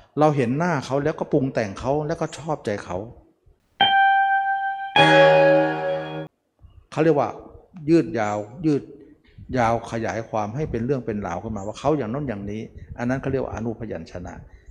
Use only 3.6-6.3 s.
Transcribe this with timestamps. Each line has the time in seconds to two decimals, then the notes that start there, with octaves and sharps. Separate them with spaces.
3.81 G5
4.96 D#2 F#3 D#4 G#5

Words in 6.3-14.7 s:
เขาเรียกว่ายืดยาว ยืดยาวขยายความให้เป็นเรื่องเป็นราวขึ้นมาว่าเขาอย่างน้นอย่างนี้อันนั้นเขาเรียกว่าอนุพยัญชนะ